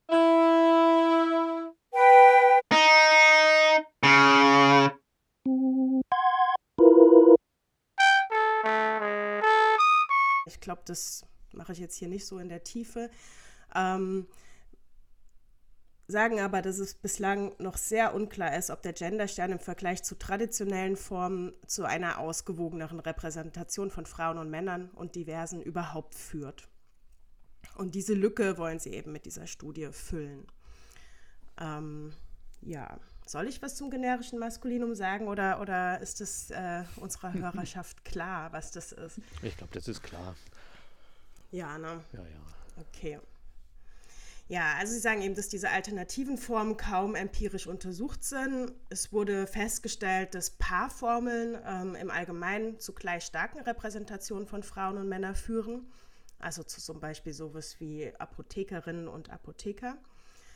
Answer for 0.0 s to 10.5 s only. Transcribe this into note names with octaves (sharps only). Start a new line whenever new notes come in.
E4
B4 G5
D#4
C#3
C4
F#5 C6 G#6
E4 F4 A#4 B4
G5
A4
A3
G#3
A4
D#6
C#6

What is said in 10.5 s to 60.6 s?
Ich glaube, das mache ich jetzt hier nicht so in der Tiefe. Ähm, sagen aber, dass es bislang noch sehr unklar ist, ob der Genderstern im Vergleich zu traditionellen Formen zu einer ausgewogeneren Repräsentation von Frauen und Männern und Diversen überhaupt führt. Und diese Lücke wollen sie eben mit dieser Studie füllen. Ähm, ja, soll ich was zum generischen Maskulinum sagen oder, oder ist es äh, unserer Hörerschaft klar, was das ist? Ich glaube, das ist klar. Ja, ne? Ja, ja. Okay. Ja, also Sie sagen eben, dass diese alternativen Formen kaum empirisch untersucht sind. Es wurde festgestellt, dass Paarformeln ähm, im Allgemeinen zu gleich starken Repräsentationen von Frauen und Männern führen. Also zu zum Beispiel sowas wie Apothekerinnen und Apotheker.